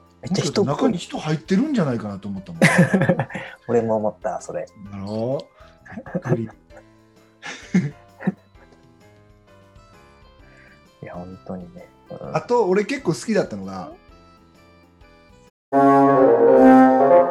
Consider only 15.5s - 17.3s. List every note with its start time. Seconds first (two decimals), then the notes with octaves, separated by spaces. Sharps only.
15.73 C#3 C#4
16.07 C#3
16.15 C3
16.25 A#2
16.36 A#2
16.47 C3
16.57 C4
16.99 C#3
17.09 F3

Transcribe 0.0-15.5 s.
めっちゃ人っぽい中に人入ってるんじゃないかなと思ったもん。俺も思ったそれ。だろうびっくりいや本当にね、うん。あと、俺結構好きだったのが、